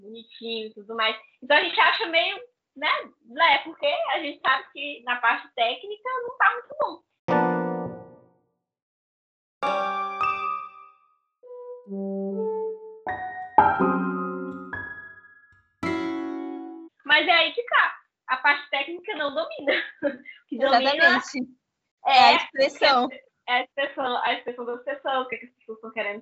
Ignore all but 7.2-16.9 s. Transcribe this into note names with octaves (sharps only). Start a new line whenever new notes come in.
F3 A#3 B3 D4 F#5 A5
G3 C#4 D6
D#6 E7
B4
G3
A4
F#5 A#6
G5 E6 F6
F#3 C4 C#4 C6 D#6
G#6
C#4 E4 F#4 C7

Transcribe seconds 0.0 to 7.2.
bonitinho e tudo mais. Então a gente acha meio, né, né, porque a gente sabe que na parte técnica não tá muito bom.